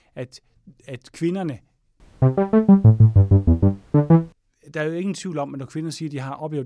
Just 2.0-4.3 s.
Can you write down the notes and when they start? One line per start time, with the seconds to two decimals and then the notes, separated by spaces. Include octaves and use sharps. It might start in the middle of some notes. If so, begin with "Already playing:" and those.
2.22 C3
2.37 G3
2.53 A3
2.69 G3
2.84 A2
3.00 A2
3.16 G2
3.31 G2
3.47 E2
3.62 G2
3.94 D3
4.10 E3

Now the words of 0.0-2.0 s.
at, at kvinderne,